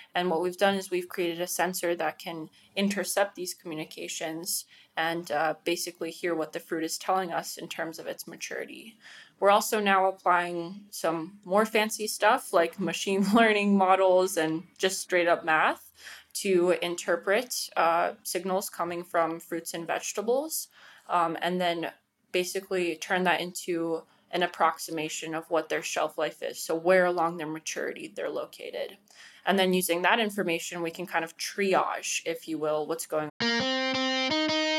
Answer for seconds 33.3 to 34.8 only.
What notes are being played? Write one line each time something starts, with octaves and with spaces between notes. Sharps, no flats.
A#3
C4
C4
D#4
D#4